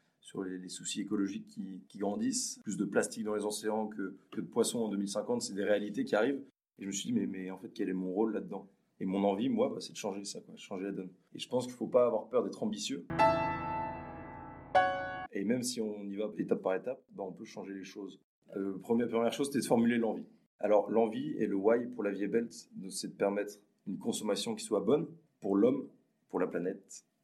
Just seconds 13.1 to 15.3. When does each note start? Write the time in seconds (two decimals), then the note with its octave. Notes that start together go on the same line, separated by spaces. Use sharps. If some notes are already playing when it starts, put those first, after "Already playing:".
Already playing: F#1 E2 E3
13.19 E5 A5
14.75 C#5 F#5